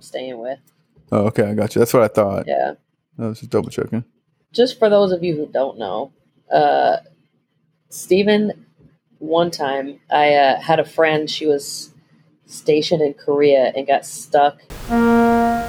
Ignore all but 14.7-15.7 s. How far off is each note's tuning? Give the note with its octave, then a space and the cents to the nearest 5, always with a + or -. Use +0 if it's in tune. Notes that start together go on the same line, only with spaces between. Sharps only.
A#3 +5